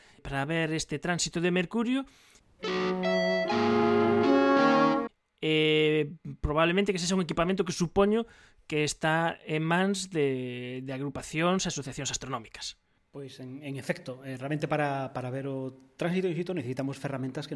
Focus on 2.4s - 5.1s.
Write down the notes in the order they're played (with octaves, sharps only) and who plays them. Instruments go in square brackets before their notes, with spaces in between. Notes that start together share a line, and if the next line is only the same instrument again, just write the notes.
[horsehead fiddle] F#3 [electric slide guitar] F#4 A4
[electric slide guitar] E5
[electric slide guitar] G#2 A#3 G#5 [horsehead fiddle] F4 G#4
[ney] C#4 [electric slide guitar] F#4
[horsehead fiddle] A#3 [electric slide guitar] D#4 G5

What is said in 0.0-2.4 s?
para ver este tránsito de Mercurio?